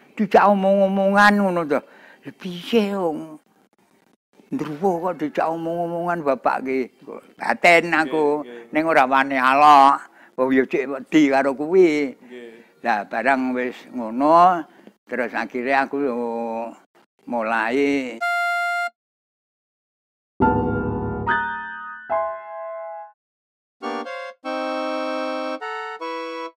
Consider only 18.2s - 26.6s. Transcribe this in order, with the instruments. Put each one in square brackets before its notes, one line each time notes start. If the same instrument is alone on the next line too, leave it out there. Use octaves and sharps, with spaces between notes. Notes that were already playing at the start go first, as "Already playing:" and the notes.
[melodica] F5
[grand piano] D1 G#1 B3 A5 F6
A#5 D#6 F#6 G6 A6
E5 G#5 C6
[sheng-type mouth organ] A#3 B3 D4 G4 C#6 F6
C5 C#5 F5 C6
C4 D#4 G5 C#6 E6
A4 F#5 A#5
E4 B4 E5 C#6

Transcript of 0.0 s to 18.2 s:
dijak omong-omongan ngono to. Piye wong Ndruwo kok dijak omong-omongan bapak ki. Baten aku ning ora wani alok. Wong yo cek wedi karo kuwi. Nggih. Lah barang wis ngono terus akhirnya aku mulai